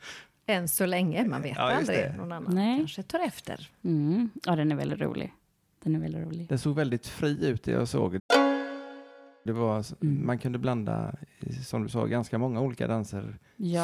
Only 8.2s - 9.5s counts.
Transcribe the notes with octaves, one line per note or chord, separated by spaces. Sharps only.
C#4 B4 F5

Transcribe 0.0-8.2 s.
Än så länge, man vet Ja, aldrig. det. Någon annan Nej. kanske tar efter. Mm. Ja, den är väldigt rolig. Den är väldigt rolig. Den såg väldigt fri ut det jag såg.